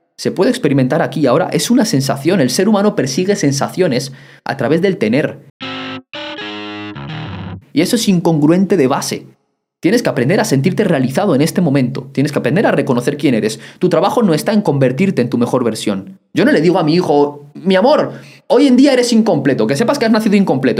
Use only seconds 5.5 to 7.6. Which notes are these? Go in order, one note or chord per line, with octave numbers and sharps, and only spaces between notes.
C4 F#4
D#4 D5
D#4 G#4
C#2
A#2 D#3
E2 G2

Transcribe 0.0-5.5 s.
se puede experimentar aquí ahora, es una sensación. El ser humano persigue sensaciones a través del tener.